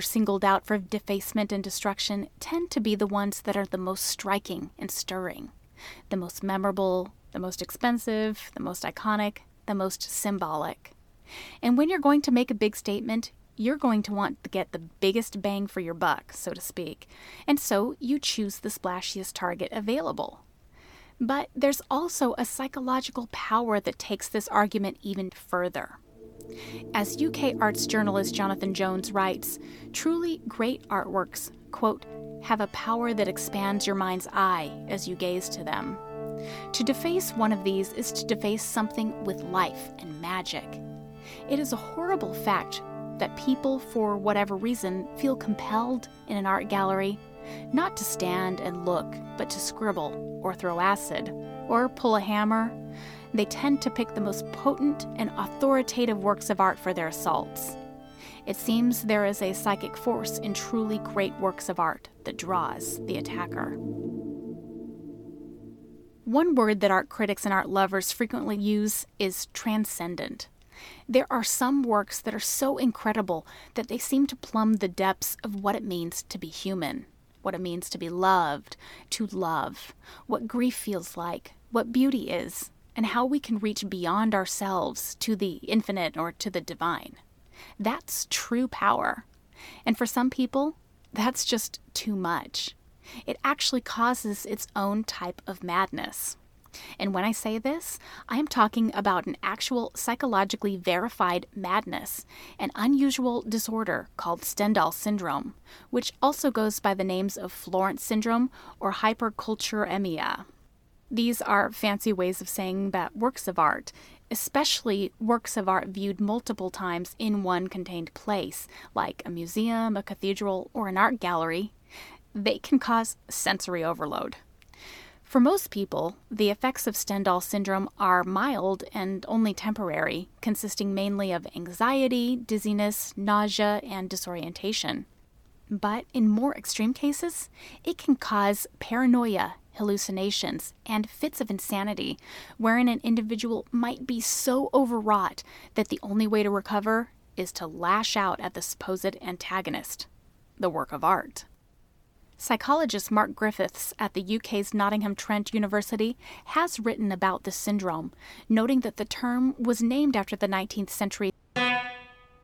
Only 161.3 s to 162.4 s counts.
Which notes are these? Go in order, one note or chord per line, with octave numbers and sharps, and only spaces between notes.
B3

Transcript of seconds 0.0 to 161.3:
singled out for defacement and destruction tend to be the ones that are the most striking and stirring, the most memorable, the most expensive, the most iconic, the most symbolic. And when you're going to make a big statement, you're going to want to get the biggest bang for your buck, so to speak, and so you choose the splashiest target available. But there's also a psychological power that takes this argument even further. As UK arts journalist Jonathan Jones writes, truly great artworks, quote, have a power that expands your mind's eye as you gaze to them. To deface one of these is to deface something with life and magic. It is a horrible fact that people, for whatever reason, feel compelled in an art gallery not to stand and look, but to scribble, or throw acid, or pull a hammer. They tend to pick the most potent and authoritative works of art for their assaults. It seems there is a psychic force in truly great works of art that draws the attacker. One word that art critics and art lovers frequently use is transcendent. There are some works that are so incredible that they seem to plumb the depths of what it means to be human what it means to be loved, to love, what grief feels like, what beauty is, and how we can reach beyond ourselves to the infinite or to the divine. That's true power. And for some people, that's just too much. It actually causes its own type of madness. And when I say this, I am talking about an actual psychologically verified madness, an unusual disorder called Stendhal syndrome, which also goes by the names of Florence syndrome or hyperculturemia. These are fancy ways of saying that works of art, especially works of art viewed multiple times in one contained place, like a museum, a cathedral, or an art gallery, they can cause sensory overload. For most people, the effects of Stendhal syndrome are mild and only temporary, consisting mainly of anxiety, dizziness, nausea, and disorientation. But in more extreme cases, it can cause paranoia, hallucinations, and fits of insanity, wherein an individual might be so overwrought that the only way to recover is to lash out at the supposed antagonist, the work of art. Psychologist Mark Griffiths at the UK's Nottingham Trent University has written about the syndrome, noting that the term was named after the 19th century